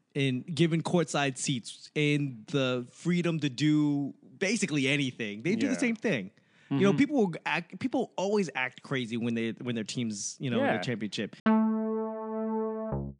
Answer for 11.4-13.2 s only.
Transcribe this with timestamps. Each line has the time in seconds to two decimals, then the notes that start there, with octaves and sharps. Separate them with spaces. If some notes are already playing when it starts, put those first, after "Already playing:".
11.46 A3
12.92 C#2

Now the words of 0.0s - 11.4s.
And given courtside seats and the freedom to do basically anything, they do the same thing. You know, mm-hmm. people will act. People always act crazy when they when their teams, you know, win a championship.